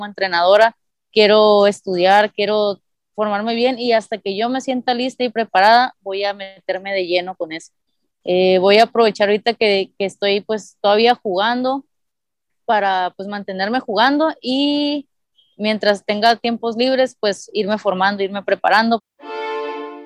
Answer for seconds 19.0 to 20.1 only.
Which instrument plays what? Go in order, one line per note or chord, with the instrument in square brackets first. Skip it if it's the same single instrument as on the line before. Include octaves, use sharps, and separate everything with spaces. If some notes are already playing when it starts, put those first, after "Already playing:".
[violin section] D4 F4 A4